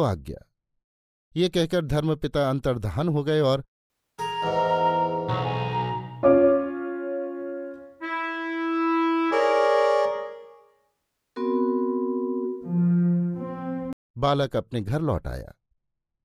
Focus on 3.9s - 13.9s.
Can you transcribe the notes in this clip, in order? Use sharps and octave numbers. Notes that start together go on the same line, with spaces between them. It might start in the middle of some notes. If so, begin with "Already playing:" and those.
G#4 A#5
E2 G#2 A#4
B1 F#3 A#5
G#5
C#4 F4 C#5 D6
E4
G#4 A#4 C#5 D5
B3 C4 F#4 A#4
F3
C4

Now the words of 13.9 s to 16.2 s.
बालक अपने घर लौट आया।